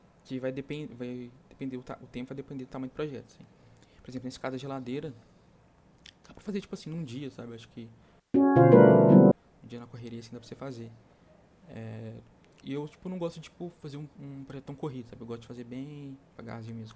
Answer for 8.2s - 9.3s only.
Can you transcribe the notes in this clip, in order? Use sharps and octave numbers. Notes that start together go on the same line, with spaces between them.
C#4 F#4
B2 D3 F4 C5 F5
D#3 G3 A3 D4 A#4 B4
F3
D3 F#3 G3 B3 C4 E4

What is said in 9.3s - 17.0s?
um dia na correria, assim, dá pra você fazer. É, e eu, tipo, não gosto de, tipo, fazer um, um projeto tão corrido, sabe? Eu gosto de fazer bem devagarzinho mesmo.